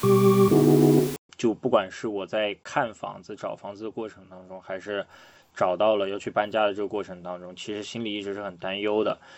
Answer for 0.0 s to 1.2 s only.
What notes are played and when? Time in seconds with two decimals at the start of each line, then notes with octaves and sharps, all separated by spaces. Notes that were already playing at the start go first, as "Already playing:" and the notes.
0.03 B2 G3 G4 C#6 D6
0.51 D3 B3 D#4 E4 F#4 G#4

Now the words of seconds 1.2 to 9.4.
就不管是我在看房子、找房子的过程当中，还是找到了要去搬家的这个过程当中，其实心里一直是很担忧的。